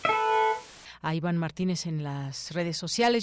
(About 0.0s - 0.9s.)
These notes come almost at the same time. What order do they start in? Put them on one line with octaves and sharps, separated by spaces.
E5 A4 B4